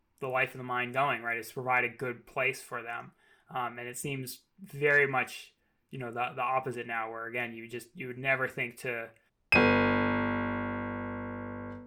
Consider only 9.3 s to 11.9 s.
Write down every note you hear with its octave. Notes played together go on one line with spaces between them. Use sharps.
G1 D#7